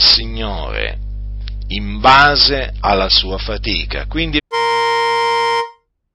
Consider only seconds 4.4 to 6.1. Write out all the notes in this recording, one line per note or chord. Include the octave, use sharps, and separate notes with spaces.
A#4 C6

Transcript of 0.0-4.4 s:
Signore in base alla sua fatica. Quindi